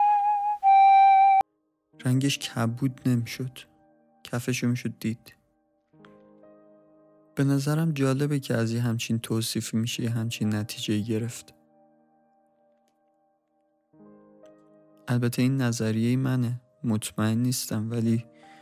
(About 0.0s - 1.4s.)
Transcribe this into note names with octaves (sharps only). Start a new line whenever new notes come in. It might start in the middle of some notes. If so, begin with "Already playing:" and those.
Already playing: G#5
G5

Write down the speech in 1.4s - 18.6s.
رنگش کبود نمی‌شد. کفشو می‌شد دید. به نظرم جالبه که از یه همچین توصیفی میشه یه همچین نتیجه گرفت. البته این نظریه منه. مطمئن نیستم ولی